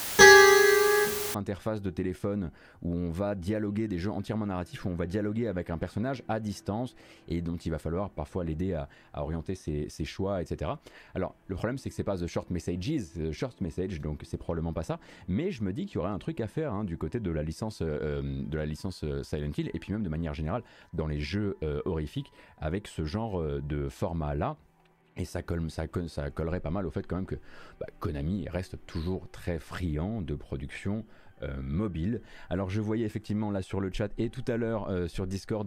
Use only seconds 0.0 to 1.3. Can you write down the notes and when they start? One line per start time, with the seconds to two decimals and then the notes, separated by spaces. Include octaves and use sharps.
0.19 G4 G#4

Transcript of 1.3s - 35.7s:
interface de téléphone où on va dialoguer des jeux entièrement narratifs où on va dialoguer avec un personnage à distance et dont il va falloir parfois l'aider à, orienter ses, choix, etc. Alors le problème c'est que c'est pas The Short Messages, The Short Message, donc c'est probablement pas ça. Mais je me dis qu'il y aurait un truc à faire hein, du côté de la licence, euh, de la licence euh, Silent Hill et puis même de manière générale dans les jeux euh, horrifiques avec ce genre de format là. Et ça, colle, ça, ça, collerait pas mal au fait quand même que bah, Konami reste toujours très friand de production euh, mobile. Alors je voyais effectivement là sur le chat et tout à l'heure euh, sur Discord